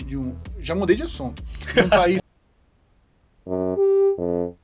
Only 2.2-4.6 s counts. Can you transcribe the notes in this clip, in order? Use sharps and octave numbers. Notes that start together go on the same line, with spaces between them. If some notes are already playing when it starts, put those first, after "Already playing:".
F#2
G4
F2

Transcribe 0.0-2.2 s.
de um, já mudei de assunto, de um país